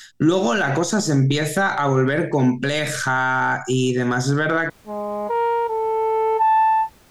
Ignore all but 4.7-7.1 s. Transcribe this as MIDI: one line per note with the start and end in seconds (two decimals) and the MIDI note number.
4.87 5.28 56
5.29 5.66 70
5.68 6.36 69
6.39 6.83 81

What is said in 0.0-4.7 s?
Luego la cosa se empieza a volver compleja y demás. Es verdad